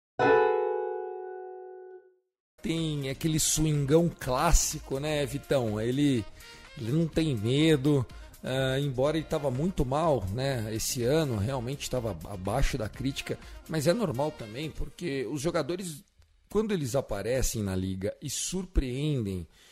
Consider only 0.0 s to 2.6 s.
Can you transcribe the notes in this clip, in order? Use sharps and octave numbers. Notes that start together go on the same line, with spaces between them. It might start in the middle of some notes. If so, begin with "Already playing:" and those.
F#4 G#4 A4 B4 F#5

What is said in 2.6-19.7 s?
tem aquele swingão clássico, né, Vitão? Ele, ele não tem medo. Uh, embora ele estava muito mal, né? Esse ano realmente estava abaixo da crítica, mas é normal também, porque os jogadores, quando eles aparecem na liga e surpreendem,